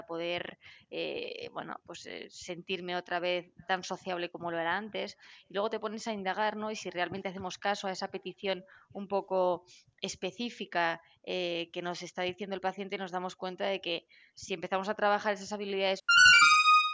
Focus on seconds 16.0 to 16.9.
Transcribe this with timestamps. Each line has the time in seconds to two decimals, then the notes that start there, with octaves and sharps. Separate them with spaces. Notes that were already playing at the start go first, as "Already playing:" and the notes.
16.08 F6
16.17 F#6
16.25 F6
16.33 D7
16.41 D#6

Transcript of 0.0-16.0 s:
poder, eh, bueno, pues sentirme otra vez tan sociable como lo era antes. Y luego te pones a indagar, ¿no? Y si realmente hacemos caso a esa petición un poco específica que nos está diciendo el paciente, nos damos cuenta de que si empezamos a trabajar esas habilidades